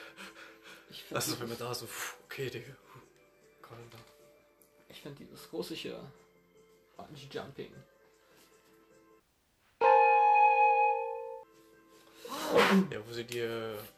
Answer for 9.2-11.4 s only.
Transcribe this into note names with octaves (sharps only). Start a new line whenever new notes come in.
A#4 C5 G#5 A5